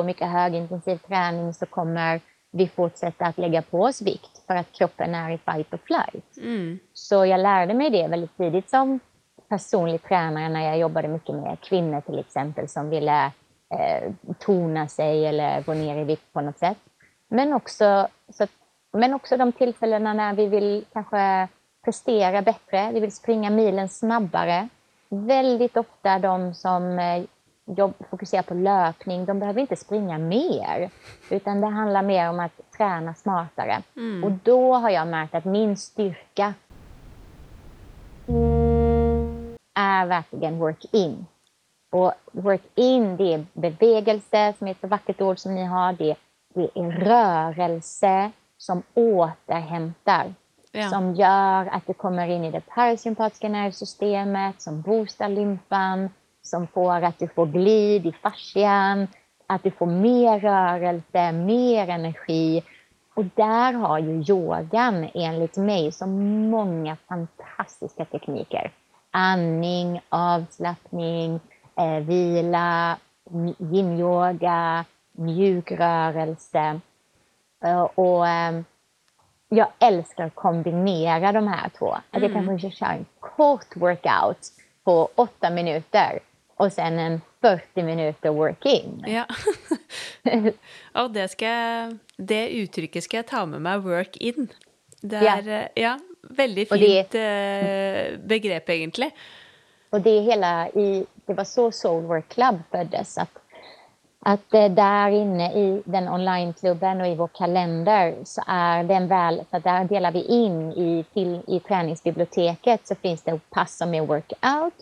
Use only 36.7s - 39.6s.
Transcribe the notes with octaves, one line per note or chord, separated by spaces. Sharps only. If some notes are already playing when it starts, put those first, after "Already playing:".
D2 A#3